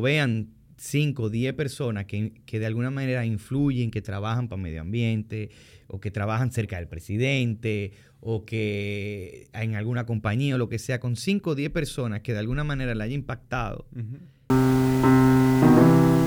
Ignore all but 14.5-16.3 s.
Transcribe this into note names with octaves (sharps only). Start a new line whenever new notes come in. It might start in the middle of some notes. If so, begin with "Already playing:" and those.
Already playing: C3
C3
B2 D#3
C3 E3